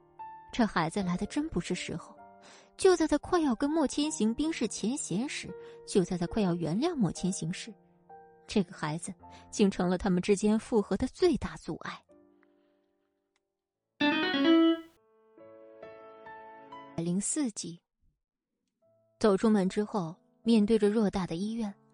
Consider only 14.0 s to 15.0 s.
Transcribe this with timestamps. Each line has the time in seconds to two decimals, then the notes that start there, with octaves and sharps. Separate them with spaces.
14.01 D4
14.12 D#4
14.23 F#4
14.34 C#4
14.45 E4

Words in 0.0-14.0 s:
这孩子来的真不是时候，就在他快要跟莫千行冰释前嫌时，就在他快要原谅莫千行时，这个孩子竟成了他们之间复合的最大阻碍。